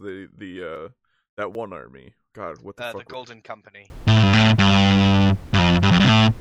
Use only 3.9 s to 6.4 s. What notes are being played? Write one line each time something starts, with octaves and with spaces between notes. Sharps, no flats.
A2
G2
A2
G2
G2
F2
G2
F2
G2
C3
A2